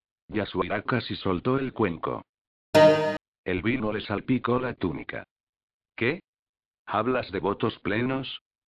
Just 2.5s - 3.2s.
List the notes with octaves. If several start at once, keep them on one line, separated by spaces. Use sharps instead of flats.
D#3 D#4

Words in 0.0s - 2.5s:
Yasuira casi soltó el cuenco.